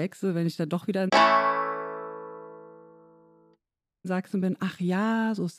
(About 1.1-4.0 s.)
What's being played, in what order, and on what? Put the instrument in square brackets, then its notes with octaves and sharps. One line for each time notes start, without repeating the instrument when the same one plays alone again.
[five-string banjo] E3 A3 C#4 E4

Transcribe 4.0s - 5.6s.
Sachsen bin, ach ja, so ist